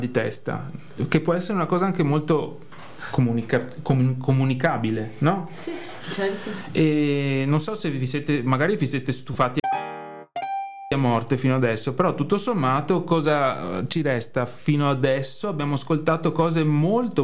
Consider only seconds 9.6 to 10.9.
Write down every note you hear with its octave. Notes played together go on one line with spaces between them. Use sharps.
G5
D#3 G3 A#3 G#5
F5
G5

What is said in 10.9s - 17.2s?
a morte fino adesso, però tutto sommato cosa eh, ci resta fino adesso? Abbiamo ascoltato cose molto